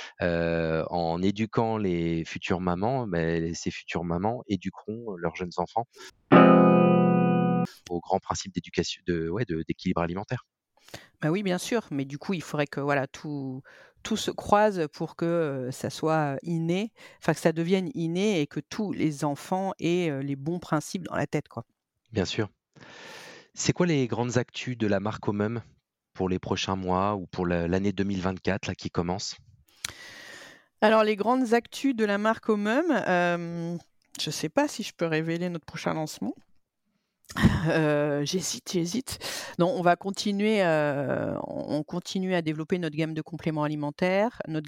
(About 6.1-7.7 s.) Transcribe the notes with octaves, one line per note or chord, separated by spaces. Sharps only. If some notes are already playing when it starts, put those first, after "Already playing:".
C3 F3 G3 G#3 B3 C4